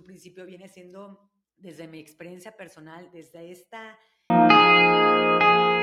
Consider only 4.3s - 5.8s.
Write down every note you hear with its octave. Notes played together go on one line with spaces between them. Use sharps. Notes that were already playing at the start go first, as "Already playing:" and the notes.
Already playing: F3 A#3 D#4
G#4
G#4